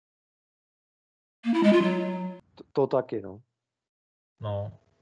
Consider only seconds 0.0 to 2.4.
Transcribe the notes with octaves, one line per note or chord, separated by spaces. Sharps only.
A#3
E4
G#3
F4
F#3